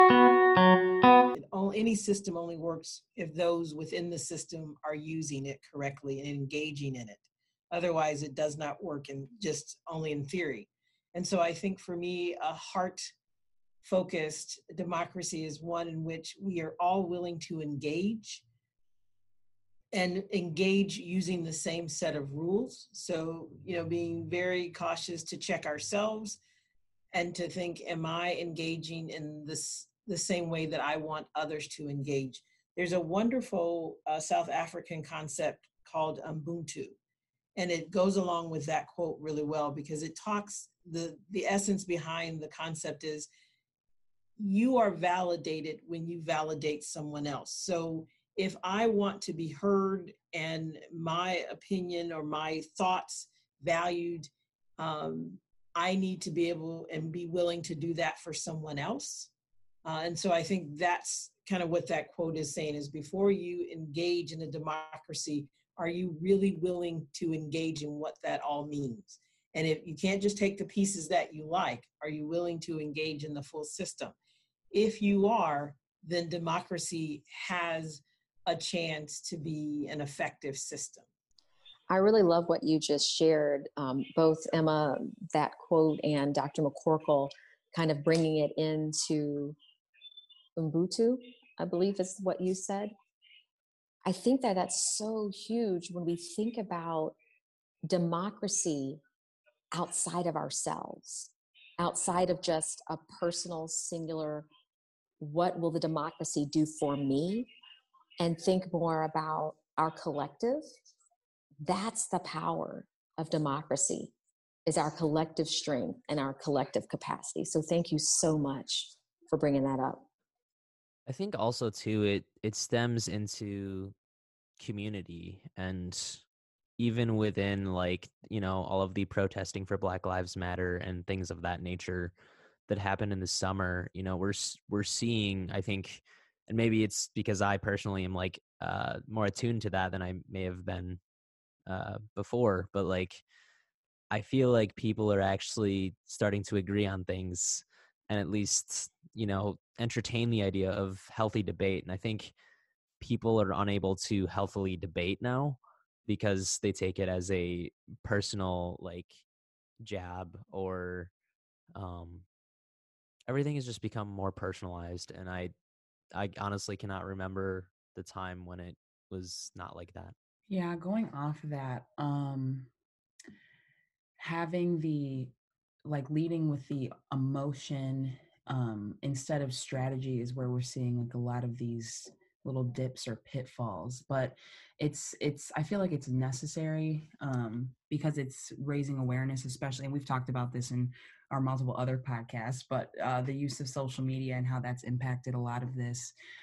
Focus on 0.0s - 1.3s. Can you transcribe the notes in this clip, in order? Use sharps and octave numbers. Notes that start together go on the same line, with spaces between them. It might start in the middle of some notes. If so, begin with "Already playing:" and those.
Already playing: F#4
B3
F#3
B3